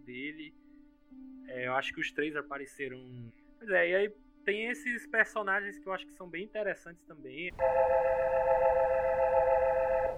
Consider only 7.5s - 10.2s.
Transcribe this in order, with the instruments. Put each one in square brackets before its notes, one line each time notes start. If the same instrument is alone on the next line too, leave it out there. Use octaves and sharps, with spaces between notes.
[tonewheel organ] C5 E5 G#5 A5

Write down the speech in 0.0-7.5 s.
dele. É, eu acho que os três apareceram. Pois é, e aí tem esses personagens que eu acho que são bem interessantes também.